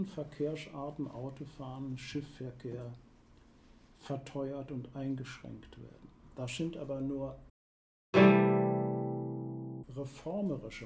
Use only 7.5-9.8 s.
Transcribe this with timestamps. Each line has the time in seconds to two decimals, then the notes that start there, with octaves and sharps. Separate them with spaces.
8.14 C3 E3 G3 A3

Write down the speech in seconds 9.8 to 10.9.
reformerische